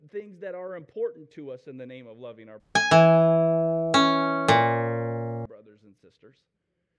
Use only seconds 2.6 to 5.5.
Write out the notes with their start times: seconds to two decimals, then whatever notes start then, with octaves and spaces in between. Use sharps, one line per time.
2.75 G#5
2.91 E3
3.94 C#4
4.48 A#2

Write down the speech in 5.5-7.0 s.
brothers and sisters.